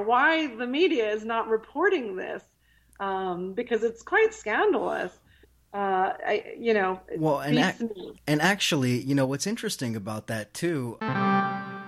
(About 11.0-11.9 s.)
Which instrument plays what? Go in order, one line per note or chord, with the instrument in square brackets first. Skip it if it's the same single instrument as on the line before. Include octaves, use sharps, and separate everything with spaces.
[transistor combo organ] A3
C3
G3